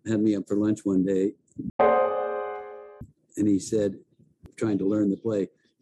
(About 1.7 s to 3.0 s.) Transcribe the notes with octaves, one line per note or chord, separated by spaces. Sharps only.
G#4 C5 D5 F#5